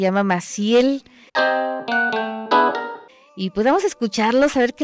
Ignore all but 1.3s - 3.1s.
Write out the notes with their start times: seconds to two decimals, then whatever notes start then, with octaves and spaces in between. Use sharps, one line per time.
1.35 C4 G4 C5 D#5 G#5 A#5
1.88 A#3 F#5
2.13 A3 G5
2.51 B3 D4 E4 G#4 B4
2.75 A#4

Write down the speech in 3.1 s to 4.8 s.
Y podemos pues escucharlos, a ver qué